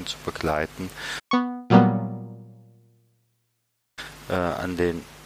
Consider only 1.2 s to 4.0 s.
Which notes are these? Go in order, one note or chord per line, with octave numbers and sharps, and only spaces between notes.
B3 C#6
A#2 F#3 G3 A#3 B3